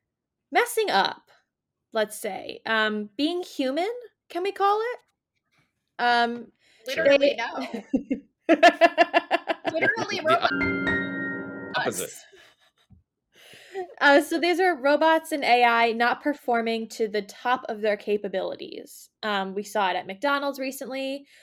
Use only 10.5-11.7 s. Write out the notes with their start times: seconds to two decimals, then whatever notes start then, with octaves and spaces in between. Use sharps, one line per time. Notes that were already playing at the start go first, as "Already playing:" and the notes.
Already playing: C#4 F6 G6
10.61 C7
10.87 A#6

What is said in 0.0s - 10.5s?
messing up. Let's say um, being human. Can we call it? Um, Literally, they... no. Literally robots.